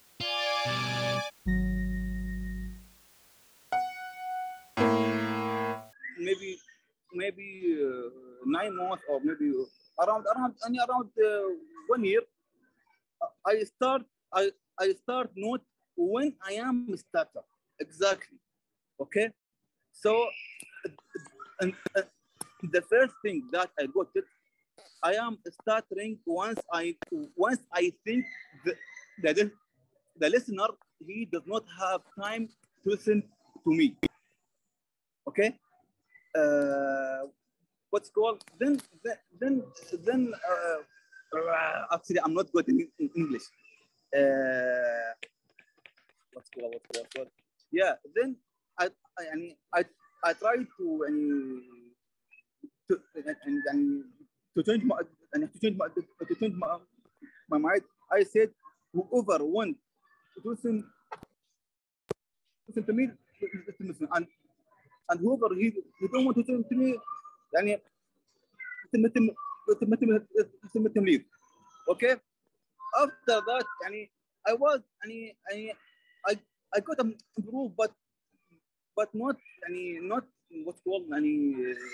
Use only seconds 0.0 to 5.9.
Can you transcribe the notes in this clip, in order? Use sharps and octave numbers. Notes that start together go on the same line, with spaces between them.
F4 D5 G#5 D6
B2 G3
G#1 F#3 A#6
F#5
A2 A#3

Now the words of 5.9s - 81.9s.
maybe maybe uh, nine months or maybe around around any around uh, one year, I start I I start note when I am stutter exactly. Okay, so and, the first thing that I got it, I am stuttering once I once I think the, the, the listener he does not have time to listen to me. Okay, uh, what's called? Then then then uh, uh, actually I'm not good in, in English. Uh, what's called what's called, called? Yeah then I I I I, try to and to and, and to change my and to change my to change my, my mind I said whoever want to listen listen to me. Listen and and whoever he, he don't want to listen to me يعني تم تم تم تم تم leave okay after that يعني I was يعني يعني I I got improved but but not يعني not what's called يعني